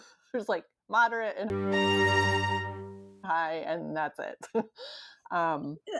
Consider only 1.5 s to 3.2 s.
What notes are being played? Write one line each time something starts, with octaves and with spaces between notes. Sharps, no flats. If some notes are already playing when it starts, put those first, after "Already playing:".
Already playing: G2 G3
A#5